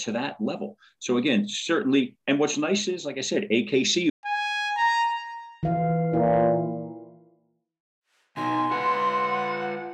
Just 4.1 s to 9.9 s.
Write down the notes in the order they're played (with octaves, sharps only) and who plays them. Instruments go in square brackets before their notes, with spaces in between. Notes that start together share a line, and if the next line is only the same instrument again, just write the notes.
[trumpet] G#5
A#5
[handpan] E3 F5
[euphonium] A#2 [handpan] E4
[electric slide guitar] B2 D#4 [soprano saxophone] G#5 [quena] C6
[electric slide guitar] F4 B4 [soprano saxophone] F#5